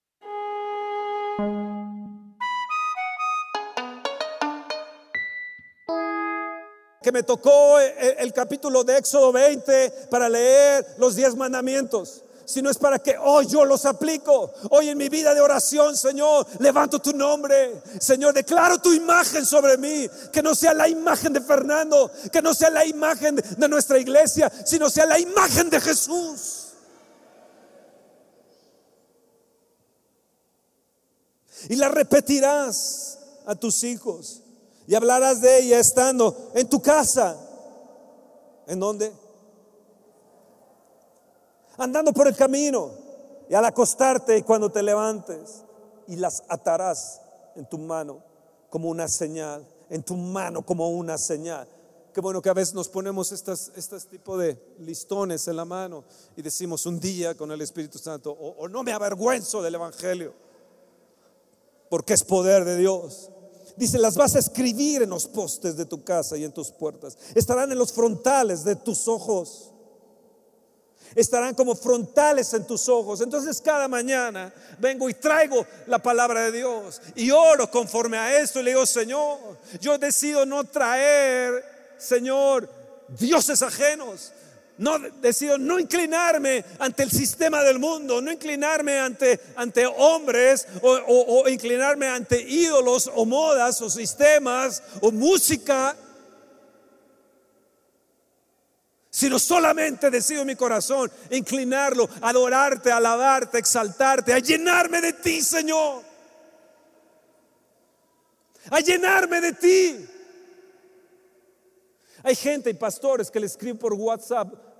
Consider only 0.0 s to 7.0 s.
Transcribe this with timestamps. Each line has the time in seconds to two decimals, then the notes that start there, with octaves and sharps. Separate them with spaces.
0.25 G#4
1.39 G#3
2.41 B5
2.69 D#6
2.96 F#5
3.18 D#6
3.55 G#4
3.77 B3
4.05 C#5
4.20 D#5
4.41 D4
4.70 D#5
5.15 B6
5.89 E4 G#4